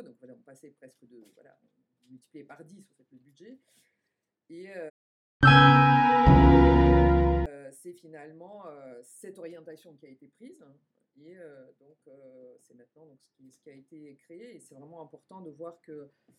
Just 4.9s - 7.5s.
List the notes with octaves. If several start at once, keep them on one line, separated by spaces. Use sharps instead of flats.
C#3 B3 A#4 B4 G#5 E6 G6
C#2 E3 F#3 C#4 F4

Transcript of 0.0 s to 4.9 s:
Donc on passait presque de, voilà, multiplié par 10 au fait le budget. Et